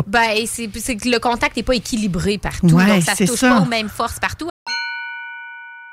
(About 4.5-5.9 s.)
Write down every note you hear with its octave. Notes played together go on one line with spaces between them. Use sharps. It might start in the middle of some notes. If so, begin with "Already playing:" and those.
A#5 F#6 C#7 D7 F#7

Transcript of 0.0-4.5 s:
Ben, c'est que le contact n'est pas équilibré partout. donc, ça se touche pas aux mêmes forces partout.